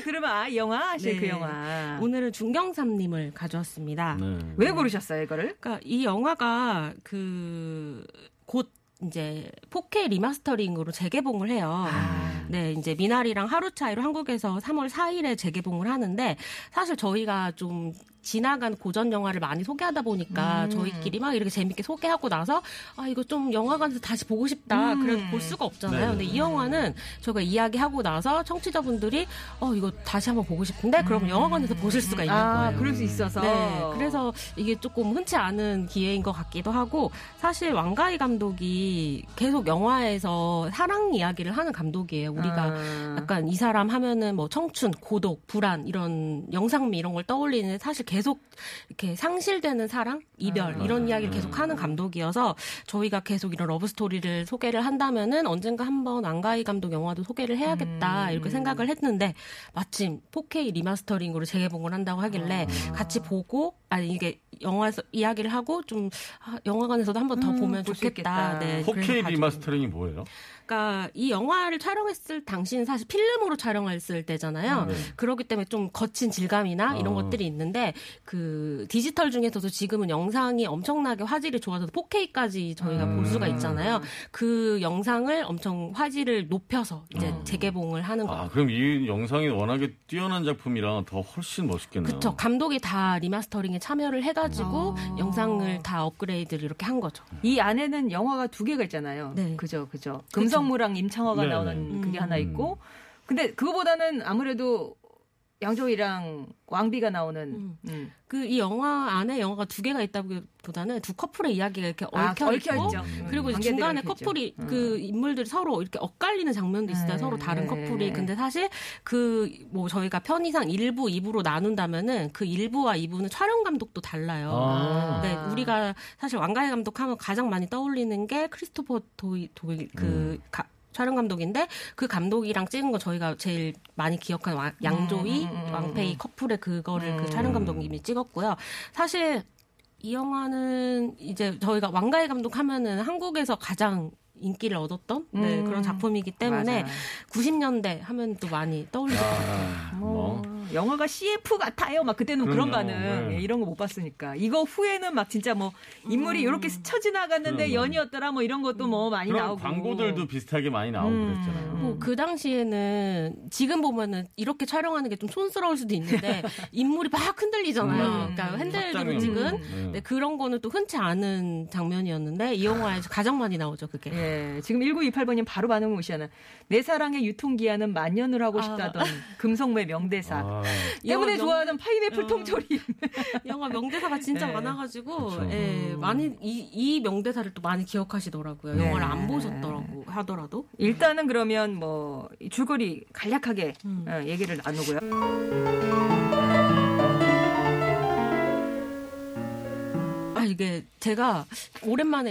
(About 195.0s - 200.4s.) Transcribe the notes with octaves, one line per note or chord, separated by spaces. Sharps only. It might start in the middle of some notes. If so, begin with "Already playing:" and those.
Already playing: A3
C#6
C#4 A#4 A#5
C#3
A4 A5
A3
C#6
A#5
E3 A4 A5
D5
A2
E5
D5
E3
C#5
D3 D5
E4 E5
D4
F4 F5
D3 A#5
A4 A5
E5
C#3 F4 F5
G5
F4 F5
A#3
E4 E5
C#4
C#4
C#4
A#2
C#4
E3